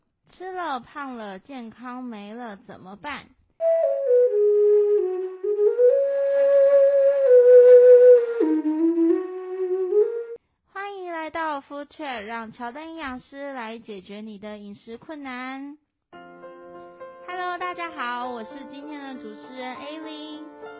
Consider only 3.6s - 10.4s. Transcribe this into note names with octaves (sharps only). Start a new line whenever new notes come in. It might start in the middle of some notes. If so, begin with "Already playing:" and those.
E5
C#5
B4
G#4
F#4
F#4
G#4
G#4
A#4
B4
C#5
B4
A#4
D#4
D#4
E4
E4
F#4
G#4
A#4